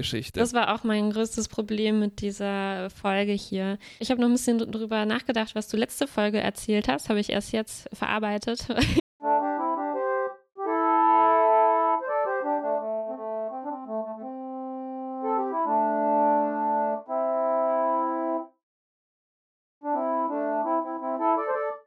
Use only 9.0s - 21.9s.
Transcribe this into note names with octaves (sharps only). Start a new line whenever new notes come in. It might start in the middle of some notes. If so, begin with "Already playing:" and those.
A3 D4
D4 G4
C4 E4
D4 G4
G4 C5
G4
E4 A4
C5
A4 D5
G4 C5
D4 G4
A3 D4
A3
C4
A3
C4
D4
C4
A3
A3
A3
C4
A4
G4
E4
A3 D4
C4 E4
D4
C4 E4
A3 D4
C4 E4
C4 E4
C4 E4
E4 A4
A4 D5
C5
A4 D5